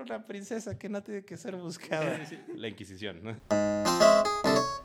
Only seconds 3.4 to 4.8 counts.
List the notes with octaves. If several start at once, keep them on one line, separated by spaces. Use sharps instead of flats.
G#2
F3 C4 G5 C6
G#3 C4 C#4 E5
G#4
C2 D3 A4
C#5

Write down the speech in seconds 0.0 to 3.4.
una princesa que no tiene que ser buscada? La Inquisición, ¿no?